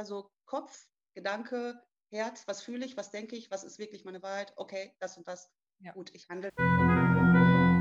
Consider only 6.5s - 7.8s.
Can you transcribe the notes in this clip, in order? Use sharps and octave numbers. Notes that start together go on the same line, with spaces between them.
F1 B4
F2 F3 B3 B4
G#4
F1 A#4
F2 F3 B3 A#4
F1 B4
F2 F3 B3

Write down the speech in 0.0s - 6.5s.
so Kopf, Gedanke, Herz, was fühle ich, was denke ich, was ist wirklich meine Wahrheit? Okay, das und das. Ja. Gut, ich handle